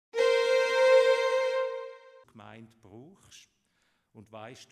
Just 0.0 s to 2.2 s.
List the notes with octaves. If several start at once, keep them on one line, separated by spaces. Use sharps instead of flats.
A#4 C5